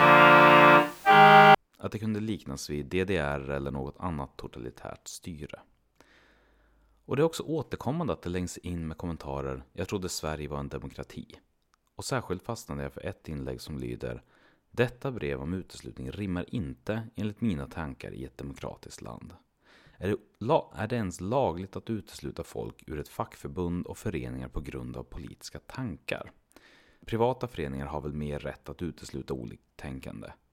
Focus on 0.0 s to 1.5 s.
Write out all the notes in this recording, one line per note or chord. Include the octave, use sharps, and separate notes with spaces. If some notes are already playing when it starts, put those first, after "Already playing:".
Already playing: D3 F3 A#3
D#3 G#3 D#4 G4